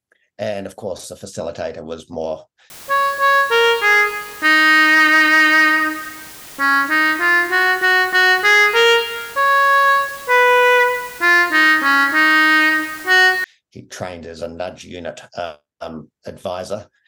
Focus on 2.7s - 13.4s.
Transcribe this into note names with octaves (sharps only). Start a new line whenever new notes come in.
C#5
C#5
A#4
G#4
D#4
C#4
D#4
F4
F#4
F#4
F#4
G#4
A#4
C#5
B4
F4
D#4
C#4
D#4
F#4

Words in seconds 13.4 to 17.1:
he trained as a nudge unit um, advisor,